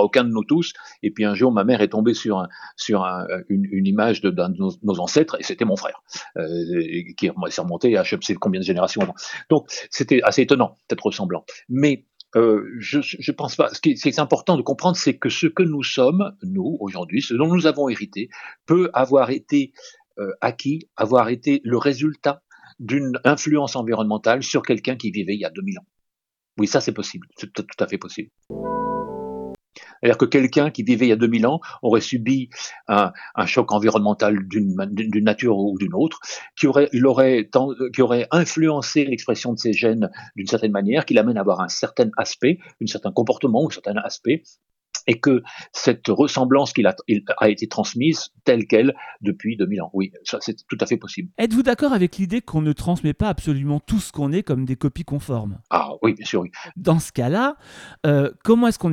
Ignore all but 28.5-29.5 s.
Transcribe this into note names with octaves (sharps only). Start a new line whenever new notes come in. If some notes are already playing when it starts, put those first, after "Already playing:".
Already playing: C2 C3 E3 A3
B4
C2 C3 G3 A4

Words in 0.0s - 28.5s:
aucun de nous tous, et puis un jour, ma mère est tombée sur, un, sur un, une, image d'un de, nos, ancêtres, et c'était mon frère, euh, qui s'est remonté à je ne sais combien de générations. Donc, c'était assez étonnant, peut-être ressemblant. Mais euh, je, je pense pas. Ce qui, est important de comprendre, c'est que ce que nous sommes, nous, aujourd'hui, ce dont nous avons hérité, peut avoir été euh, acquis, avoir été le résultat d'une influence environnementale sur quelqu'un qui vivait il y a 2000 ans. Oui, ça c'est possible, c'est tout à fait possible.